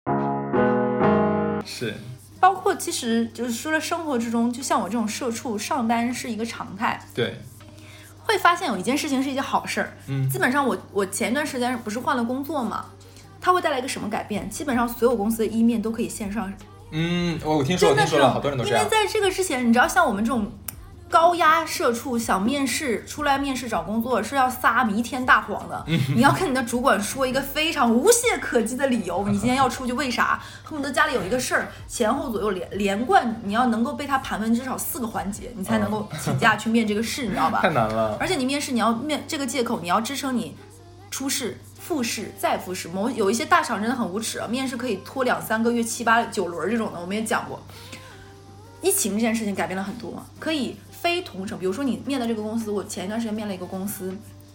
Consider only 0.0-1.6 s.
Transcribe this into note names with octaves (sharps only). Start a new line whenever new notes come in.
C#2 C#3 G#3
B2 G#3 B3
F#2 D#3 G#3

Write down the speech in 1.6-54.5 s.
是，包括其实就是说了生活之中，就像我这种社畜上班是一个常态，对，会发现有一件事情是一件好事儿。嗯基本上我我前一段时间不是换了工作嘛，它会带来一个什么改变？基本上所有公司的一面都可以线上嗯，我我听说，我听说了，好多人都这样因为。在这个之前，你知道，像我们这种高压社畜想面试出来面试找工作是要撒弥天大谎的。嗯 你要跟你的主管说一个非常无懈可击的理由，你今天要出去为啥？恨不得家里有一个事儿，前后左右连连贯，你要能够被他盘问至少四个环节，你才能够请假去面这个试，你知道吧？太难了，而且你面试你要面这个借口，你要支撑你初试、复试再复试。某有一些大厂真的很无耻啊，面试可以拖两三个月、七八九轮这种的，我们也讲过。疫情这件事情改变了很多，可以非同城，比如说你面的这个公司，我前一段时间面了一个公司，